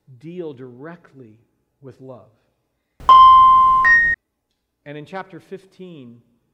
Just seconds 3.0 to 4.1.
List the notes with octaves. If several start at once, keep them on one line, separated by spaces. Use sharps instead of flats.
C6
A#6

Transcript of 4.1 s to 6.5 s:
And in chapter 15,